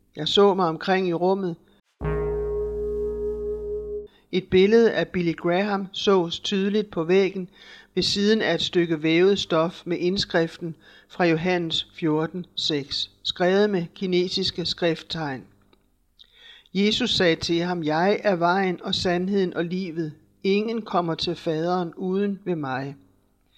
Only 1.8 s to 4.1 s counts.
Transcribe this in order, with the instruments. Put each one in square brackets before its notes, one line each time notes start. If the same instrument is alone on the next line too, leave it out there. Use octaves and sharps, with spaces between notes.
[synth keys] A#1 D#3 [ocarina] G#4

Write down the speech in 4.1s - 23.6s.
Et billede af Billy Graham sås tydeligt på væggen ved siden af et stykke vævet stof med indskriften fra Johannes 14:6, skrevet med kinesiske skrifttegn. Jesus sagde til ham, jeg er vejen og sandheden og livet. Ingen kommer til faderen uden ved mig.